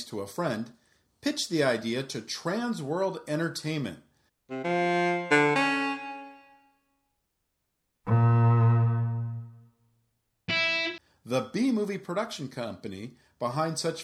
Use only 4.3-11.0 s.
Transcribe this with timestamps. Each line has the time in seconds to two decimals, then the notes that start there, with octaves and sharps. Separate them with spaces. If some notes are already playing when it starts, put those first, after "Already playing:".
4.51 C3
4.65 F3
5.31 D3
5.56 C#4
8.06 A#2
10.50 E4